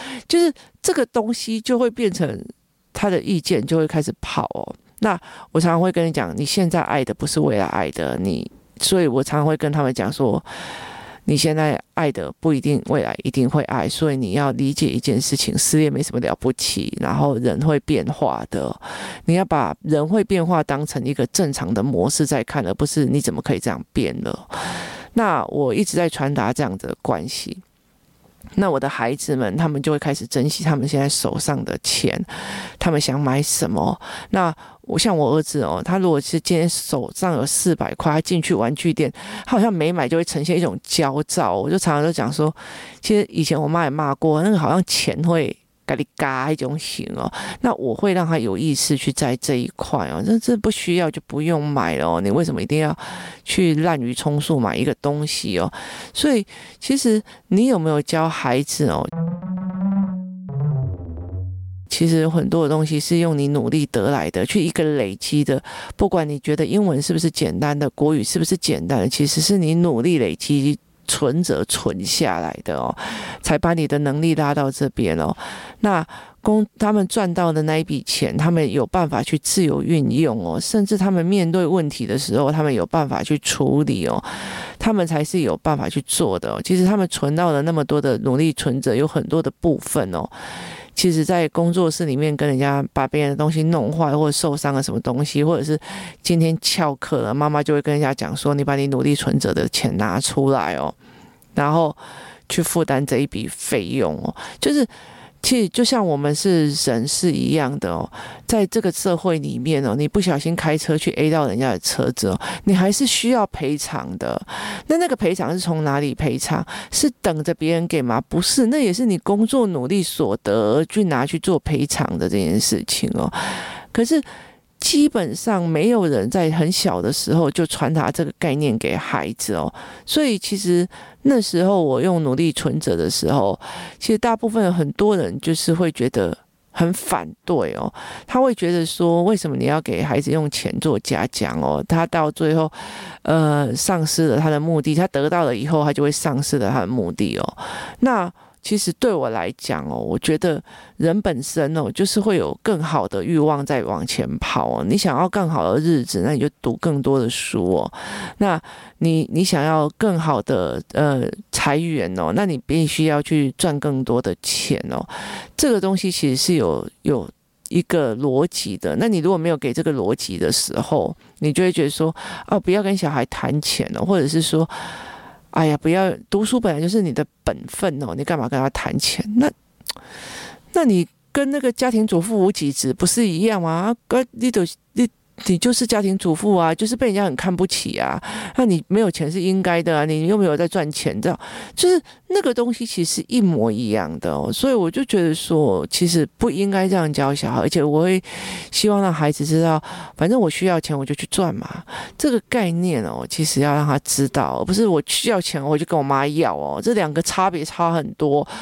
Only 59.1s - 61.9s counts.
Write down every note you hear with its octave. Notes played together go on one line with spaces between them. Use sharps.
E3
F3
F#3
F#3
F#3
G3
G3
F#3
C#3
D3
C3
F#2
F2
E2
F2
F#2